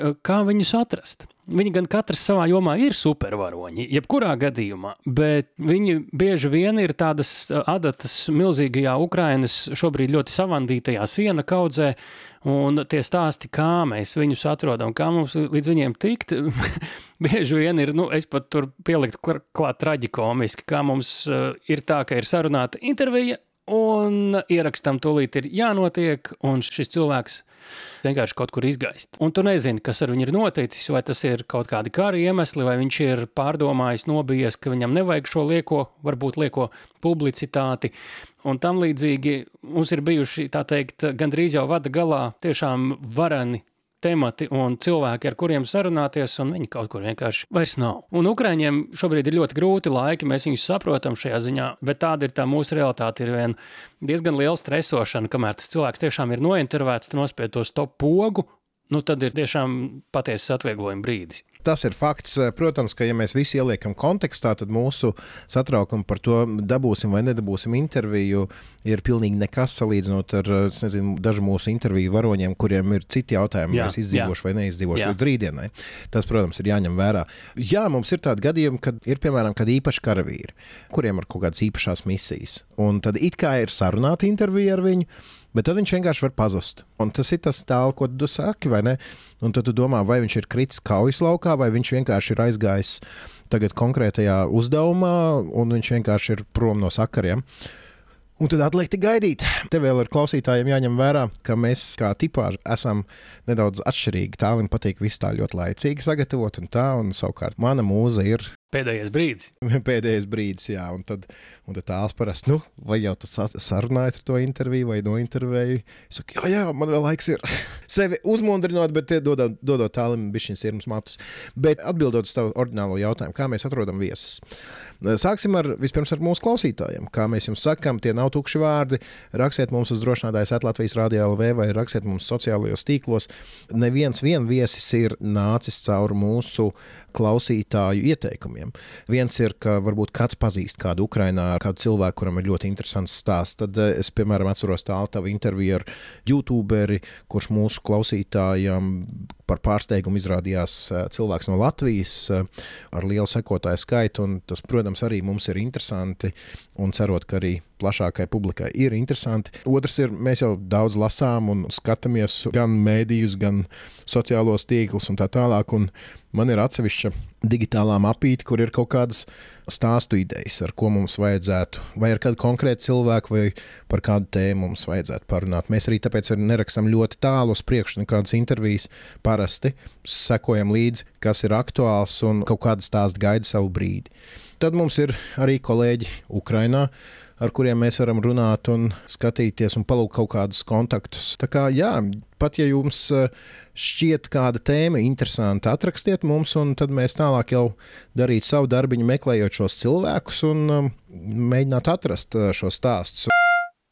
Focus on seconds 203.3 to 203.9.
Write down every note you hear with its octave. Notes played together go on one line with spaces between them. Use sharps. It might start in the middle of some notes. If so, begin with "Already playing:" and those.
Already playing: F5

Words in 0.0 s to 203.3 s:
kā viņus atrast. Viņi gan katrs savā jomā ir supervaroņi, jebkurā gadījumā, bet viņi bieži vien ir tādas adatas milzīgajā Ukrainas šobrīd ļoti savandītajā siena kaudzē, un tie stāsti, kā mēs viņus atrodam, kā mums līdz viņiem tikt, bieži vien ir, nu, es pat tur pieliktu klāt traģikomiski, kā mums ir tā, ka ir sarunāta intervija, un ierakstam tūlīt ir jānotiek, un šis cilvēks vienkārši kaut kur izgaist. Un tu nezini, kas ar viņu ir noticis, vai tas ir kaut kādi kara iemesli, vai viņš ir pārdomājis, nobijies, ka viņam nevajag šo lieko, varbūt lieko publicitāti. Un tam līdzīgi mums ir bijuši, tā teikt, gandrīz jau vada galā tiešām vareni temati un cilvēki, ar kuriem sarunāties, un viņi kaut kur vienkārši vairs nav. Un Ukrāņiem šobrīd ir ļoti grūti laiki, mēs viņus saprotam šajā ziņā, bet tāda ir tā mūsu realitāte. Ir vien diezgan liela stresošana, kamēr tas cilvēks tiešām ir nointervēts, nospied to stop pogu, nu tad ir tiešām patiesas atvieglojuma brīdis. Tas ir fakts. Protams, ka ja mēs visi ieliekam kontekstā, tad mūsu satraukumu par to, dabūsim vai nedabūsim interviju, ir pilnīgi nekas salīdzinot ar nezinu, dažu mūsu interviju varoņiem, kuriem ir citi jautājumi, vai es izdzīvošu jā. vai neizdzīvošu jā. līdz rītdienai. Tas, protams, ir jāņem vērā. Jā, mums ir tādi gadījumi, kad ir piemēram īpaši karavīri, kuriem ir kaut kādas īpašās misijas. Un tad it kā ir sarunāta intervija ar viņu, bet tad viņš vienkārši var pazust. Un tas ir tas tālu, ko tu saki, vai ne? Un tad tu domā, vai viņš ir kritis kaujas laukā, vai viņš vienkārši ir aizgājis tagad konkrētajā uzdevumā, un viņš vienkārši ir prom no sakariem. Un tad atliek tikai gaidīt. Te vēl ir klausītājiem jāņem vērā, ka mēs kā tipāži esam nedaudz atšķirīgi. Tālim patīk visu tā ļoti laicīgi sagatavot, un tā, un savukārt mana mūza ir Pēdējais brīdis. Pēdējais brīdis, jā. Un tad, un tad tāls parasti, nu, vai jau tu sarunāji ar to interviju, vai nointervēji. Es saku, jā, jā, man vēl laiks ir. Sevi uzmundrinot, bet dodot, dodot tālim bišķiņas sirmas matus. Bet atbildot uz tavu ordinālo jautājumu, kā mēs atrodam viesus. Sāksim ar, vispirms ar mūsu klausītājiem. Kā mēs jums sakām, tie nav tukši vārdi. Rakstiet mums uz drošinātājs Latvijas Rādio LV vai rakstiet mums sociālajos tīklos. Neviens vien viesis ir nācis cauri mūsu klausītāju ieteikumiem. Viens ir, ka varbūt kāds pazīst kādu Ukrainā, kādu cilvēku, kuram ir ļoti interesants stāsts. Tad eh, es, piemēram, atceros tālu tavu interviju ar YouTuberi, kurš mūsu klausītājiem par pārsteigumu izrādījās eh, cilvēks no Latvijas eh, ar lielu sekotāju skaitu. Tas, protams, arī mums ir interesanti un cerot, ka arī plašākai publikai ir interesanti. Otrs ir, mēs jau daudz lasām un skatāmies gan mēdījus, gan sociālos tīklus un tā tālāk. Un man ir atsevišķa digitālā mapīte, kur ir kaut kādas stāstu idejas, ar ko mums vajadzētu, vai ar kādu konkrētu cilvēku, vai par kādu tēmu mums vajadzētu parunāt. Mēs arī tāpēc arī nerakstam ļoti tālu uz priekšu, nekādas intervijas. Parasti sekojam līdzi, kas ir aktuāls un kaut kāda stāsta gaida savu brīdi. Tad mums ir arī kolēģi Ukrajinā ar kuriem mēs varam runāt un skatīties un palūkt kaut kādus kontaktus. Tā kā jā, pat ja jums eh, šķiet kāda tēma interesanta, atrakstiet mums, un tad mēs tālāk jau darītu savu darbiņu, meklējot šos cilvēkus un um, mēģināt atrast uh, šos stāstus.